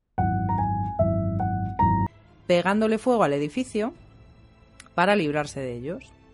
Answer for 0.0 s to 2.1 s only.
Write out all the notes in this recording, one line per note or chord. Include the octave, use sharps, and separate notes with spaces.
G#1 F#2 E3 F#5
A#5
G#5
G#1 F#2 E3 E5
F#5
G#1 F#2 E3 A#5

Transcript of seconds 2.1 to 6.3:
pegándole fuego al edificio para librarse de ellos.